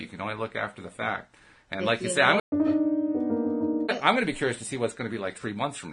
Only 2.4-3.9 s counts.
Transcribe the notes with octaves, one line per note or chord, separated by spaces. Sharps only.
D4
D#4
D4
B3
A#3
D4
D#4